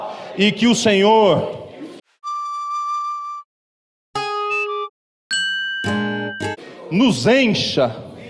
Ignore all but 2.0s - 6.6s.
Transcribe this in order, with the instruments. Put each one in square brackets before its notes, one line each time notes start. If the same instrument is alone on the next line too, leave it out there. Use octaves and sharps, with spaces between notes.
[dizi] D6
[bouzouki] G#4
[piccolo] E7
D6
[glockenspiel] G6 F#7
[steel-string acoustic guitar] A#2 G#3 D4
D#4 G#4 A4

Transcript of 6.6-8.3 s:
nos encha